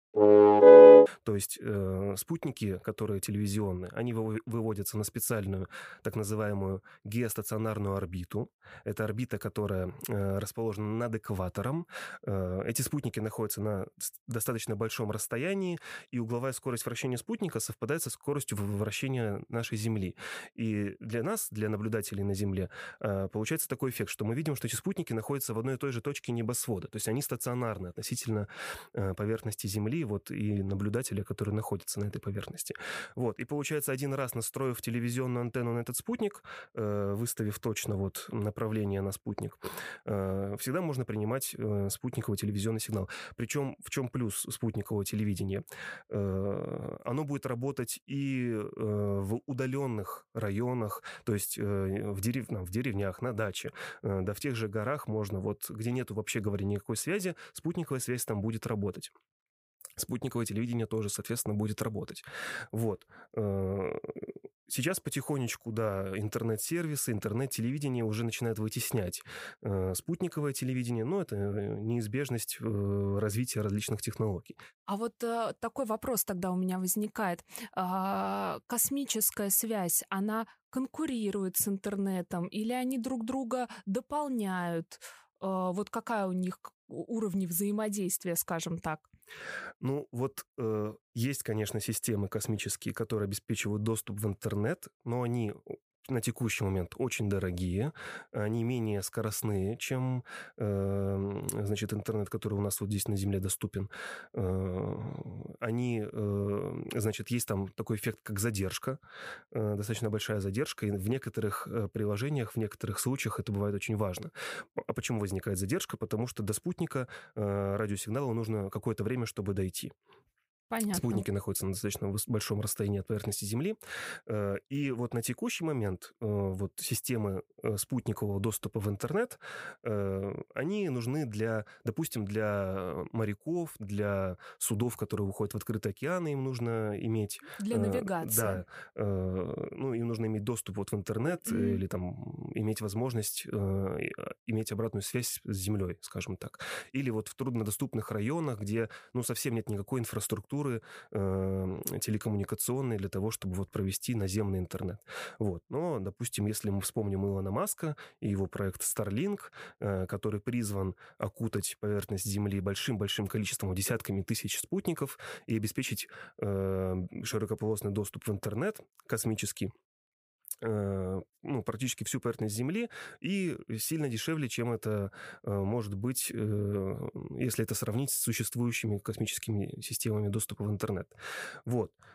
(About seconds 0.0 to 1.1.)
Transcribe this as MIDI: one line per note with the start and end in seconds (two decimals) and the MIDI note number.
0.16 0.58 44
0.16 0.58 68
0.61 1.01 38
0.61 1.01 62
0.61 1.01 68
0.61 1.01 71